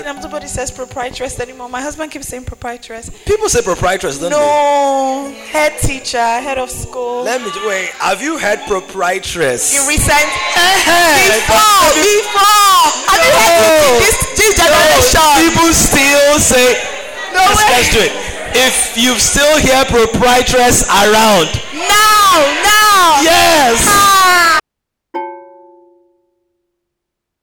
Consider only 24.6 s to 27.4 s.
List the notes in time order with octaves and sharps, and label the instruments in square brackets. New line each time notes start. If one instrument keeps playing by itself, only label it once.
[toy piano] F4 F#4 C#5 G5 A5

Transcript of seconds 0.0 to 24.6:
Nobody says proprietress anymore. My husband keeps saying proprietress. People say proprietress, don't no, they? No, head teacher, head of school. Let me wait. Have you heard proprietress? In recent before, before. No. Have you heard this This generation. People still say, No let's, let's do it. If you still hear proprietress around, Now, now. yes. Ah.